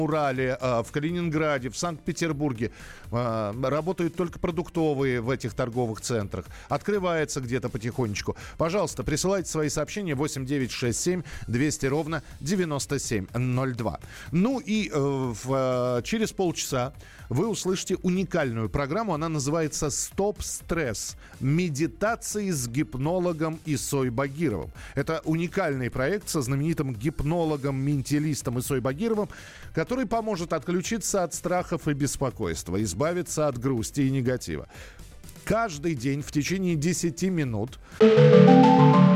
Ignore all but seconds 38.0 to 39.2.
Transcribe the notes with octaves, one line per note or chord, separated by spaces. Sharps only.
A3 A4
D3 B4
F#3 B4
C4 G5
A3 A5
D3 C6
F#3 C6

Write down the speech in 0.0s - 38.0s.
Урале, э, в Калининграде, в Санкт-Петербурге? Э, Работают только продуктовые в этих торговых центрах. Открывается где-то потихонечку. Пожалуйста, присылайте свои сообщения 8967 200 ровно 9702. Ну и э, в, через полчаса вы услышите уникальную программу. Она называется «Стоп стресс. Медитации с гипнологом Исой Багировым». Это уникальный проект со знаменитым гипнологом-менталистом Исой Багировым, который поможет отключиться от страхов и беспокойства, избавиться от грусти и негатива. Каждый день в течение 10 минут